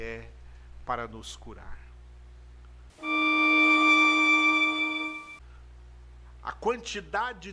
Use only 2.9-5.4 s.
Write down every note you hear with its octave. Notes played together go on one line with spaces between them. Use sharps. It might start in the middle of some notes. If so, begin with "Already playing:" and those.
D#4 D6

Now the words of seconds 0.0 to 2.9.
é para nos curar.